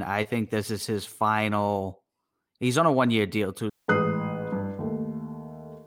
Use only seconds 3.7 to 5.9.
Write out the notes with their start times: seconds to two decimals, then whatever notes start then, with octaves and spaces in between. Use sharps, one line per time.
3.88 A1 G#2 G#4 D#6 F#6 C7
4.52 G2
4.79 D#2 A3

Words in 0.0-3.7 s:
I think this is his final he's on a one year deal too.